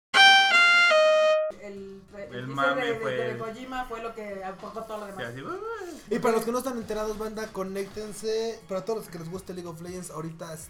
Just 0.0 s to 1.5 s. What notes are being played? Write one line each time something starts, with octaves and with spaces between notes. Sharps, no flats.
G5
F5
D#5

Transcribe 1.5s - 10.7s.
el, el, mame de, Kojima fue lo que apagó todo lo Y demás. así. Y para los que no están enterados, banda, conéctense. Para todos los que les guste League of Legends, ahorita